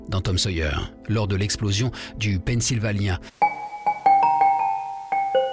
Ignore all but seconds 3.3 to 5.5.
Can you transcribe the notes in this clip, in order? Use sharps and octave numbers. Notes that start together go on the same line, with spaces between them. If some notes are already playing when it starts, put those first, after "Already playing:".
G#5
G#5
G5
A#5
G5
A5
G5
C5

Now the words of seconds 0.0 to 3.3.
dans Tom Sawyer, lors de l'explosion du Pennsylvania.